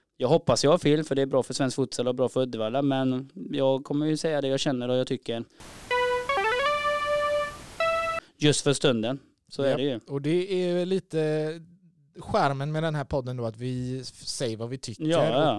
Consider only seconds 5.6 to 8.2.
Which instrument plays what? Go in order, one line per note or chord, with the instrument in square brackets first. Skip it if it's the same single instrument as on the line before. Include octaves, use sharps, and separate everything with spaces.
[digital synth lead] B4
C#5
G4
A4
B4
C#5
D5
E5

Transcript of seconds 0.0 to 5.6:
Jag hoppas jag har fel för det är bra för svensk futsal och bra för Uddevalla men jag kommer ju säga det jag känner och jag tycker